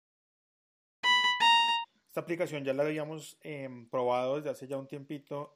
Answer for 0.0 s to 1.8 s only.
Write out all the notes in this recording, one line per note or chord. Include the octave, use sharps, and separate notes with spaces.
B5
A#5